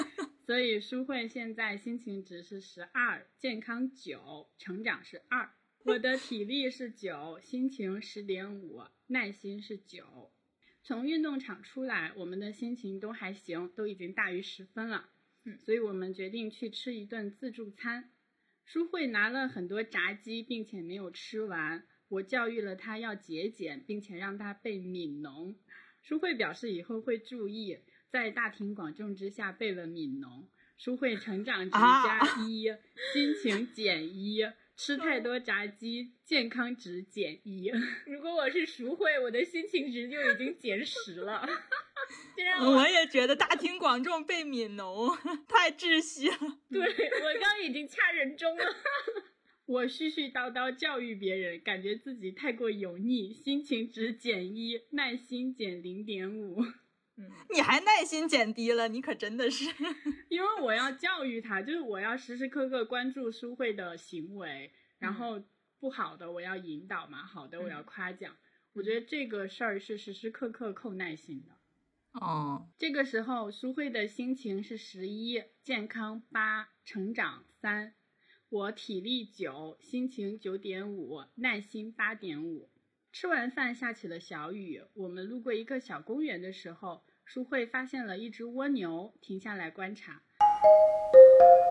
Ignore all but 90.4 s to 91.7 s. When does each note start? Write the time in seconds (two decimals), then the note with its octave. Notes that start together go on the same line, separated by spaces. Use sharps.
90.41 G#5
90.64 D#5
91.14 C5
91.40 F5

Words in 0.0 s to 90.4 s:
所以舒慧现在心情值是十二，健康九，成长是二。我的体力是九，心情十点五，耐心是九。从运动场出来，我们的心情都还行，都已经大于十分了。嗯，所以我们决定去吃一顿自助餐。舒慧拿了很多炸鸡，并且没有吃完，我教育了他要节俭，并且让他背《悯农》。书慧表示以后会注意，在大庭广众之下背了《悯农》。书慧成长值加一，心情减一，吃太多炸鸡，健康值减一。如果我是淑慧，我的心情值就已经减十了。这让我我也觉得大庭广众被《悯农》太窒息了。对我刚已经掐人中了。我絮絮叨叨教育别人，感觉自己太过油腻，心情值减一，耐心减零点五。嗯，你还耐心减低了，你可真的是。因为我要教育他，就是我要时时刻刻关注书慧的行为，然后不好的我要引导嘛，好的我要夸奖。我觉得这个事儿是时时刻刻扣耐心的。哦，这个时候书慧的心情是十一，健康八，成长三。我体力九，心情九点五，耐心八点五。吃完饭下起了小雨，我们路过一个小公园的时候，淑慧发现了一只蜗牛，停下来观察。